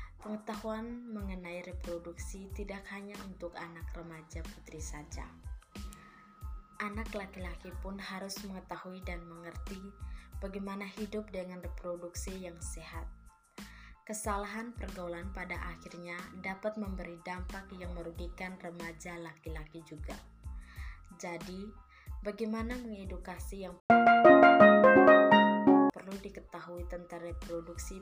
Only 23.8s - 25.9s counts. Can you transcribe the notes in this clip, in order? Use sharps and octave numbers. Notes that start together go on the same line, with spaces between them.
A#3 F5
F5
C#4 F4 D#5
F5
G#3 D#5
C5
C#4 F#4
D#5
G#3 A#5
C#4 F#4